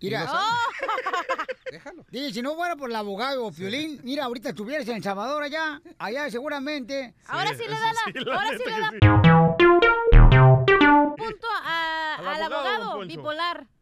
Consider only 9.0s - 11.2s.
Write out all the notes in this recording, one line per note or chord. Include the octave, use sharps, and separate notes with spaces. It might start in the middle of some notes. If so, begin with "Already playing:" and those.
G#2
E3
F4
A#4
D#1
C3
G4
D4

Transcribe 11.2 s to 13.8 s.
punto a- Al al abogado, bipolar.